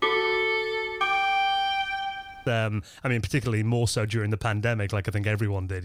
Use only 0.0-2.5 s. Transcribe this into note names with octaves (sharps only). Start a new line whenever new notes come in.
F#4 A4 D6
G5 D6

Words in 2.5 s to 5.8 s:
Um, I mean, particularly more so during the pandemic, like I think everyone did.